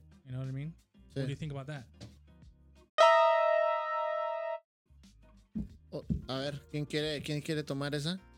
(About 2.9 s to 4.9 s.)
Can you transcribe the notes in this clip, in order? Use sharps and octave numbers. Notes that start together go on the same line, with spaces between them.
D#5 E5 A#5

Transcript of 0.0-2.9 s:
You know what I mean? Sí. What do you think about that?